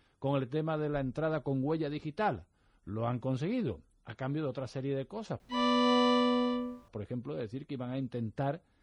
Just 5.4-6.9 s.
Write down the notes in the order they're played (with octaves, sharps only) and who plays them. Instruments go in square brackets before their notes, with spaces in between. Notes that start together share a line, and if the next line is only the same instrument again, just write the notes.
[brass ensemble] B3 [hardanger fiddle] D5 B5